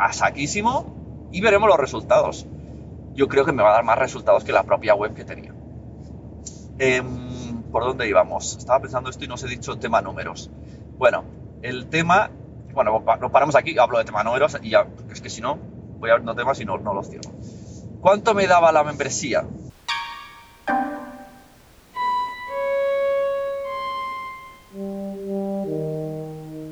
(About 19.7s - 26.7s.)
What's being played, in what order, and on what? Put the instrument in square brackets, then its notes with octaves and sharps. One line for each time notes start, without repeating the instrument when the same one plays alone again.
[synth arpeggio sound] A#5 C#6 D6 G6 G#6 D7
B3 C4 D4 D5 G5
[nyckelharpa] B5
C#5
C6
[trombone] G3
G3
D#3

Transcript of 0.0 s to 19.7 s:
a saquísimo y veremos los resultados. Yo creo que me va a dar más resultados que la propia web que tenía. Em, ¿Por dónde íbamos? Estaba pensando esto y no os he dicho tema números. Bueno, el tema, bueno, nos paramos aquí, hablo de tema números y ya, es que si no, voy abriendo temas y no, no los cierro. ¿Cuánto me daba la membresía?